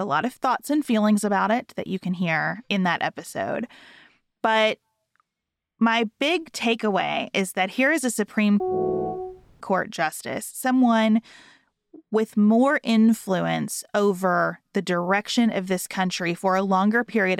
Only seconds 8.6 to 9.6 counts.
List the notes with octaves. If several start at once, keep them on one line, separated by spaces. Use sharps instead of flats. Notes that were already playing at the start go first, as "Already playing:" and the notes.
Already playing: F#4
G#2 E3 A3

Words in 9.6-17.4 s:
Court justice, someone with more influence over the direction of this country for a longer period